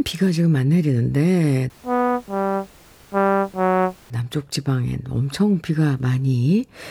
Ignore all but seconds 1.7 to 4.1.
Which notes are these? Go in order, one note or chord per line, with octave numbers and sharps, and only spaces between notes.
B3
G3
G3
F#3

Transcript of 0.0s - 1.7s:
비가 지금 안 내리는데